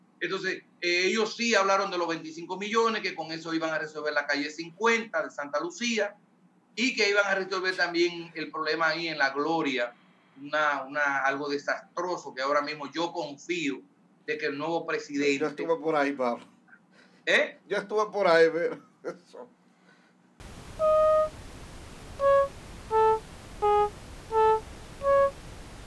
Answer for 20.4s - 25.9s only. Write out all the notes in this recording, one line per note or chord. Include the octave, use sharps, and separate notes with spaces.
D#5
C#5
A4
G#4
A4
C#5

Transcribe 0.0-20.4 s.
Entonces, eh, ellos sí hablaron de los 25 millones, que con eso iban a resolver la calle 50 de Santa Lucía y que iban a resolver también el problema ahí en La Gloria, una, una, algo desastroso que ahora mismo yo confío de que el nuevo presidente... Yo estuve por ahí, Pablo. ¿Eh? Yo estuve por ahí, pero eso...